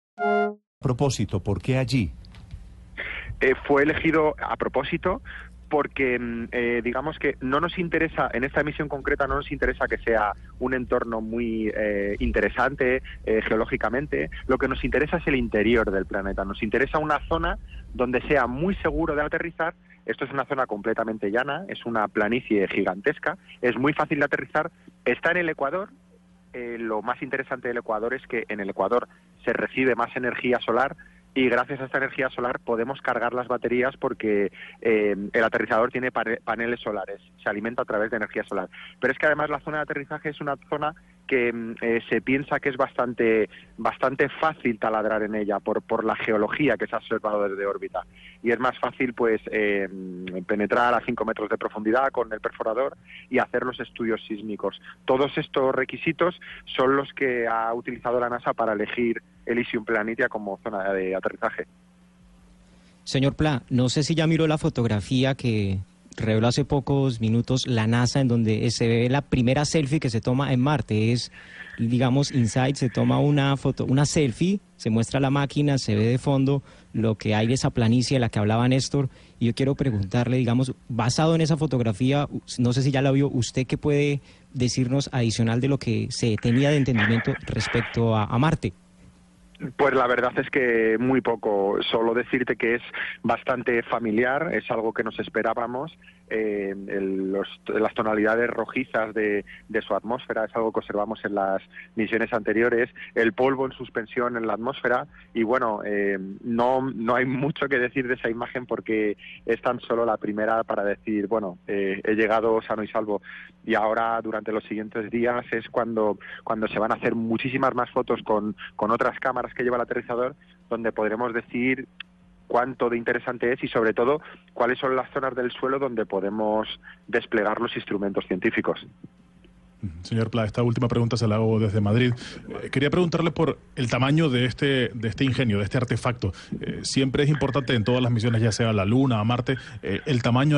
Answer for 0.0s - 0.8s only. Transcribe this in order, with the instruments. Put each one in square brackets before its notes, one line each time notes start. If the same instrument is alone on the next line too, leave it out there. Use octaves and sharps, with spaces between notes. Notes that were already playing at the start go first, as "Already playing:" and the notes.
[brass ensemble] G#3 [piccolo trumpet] F5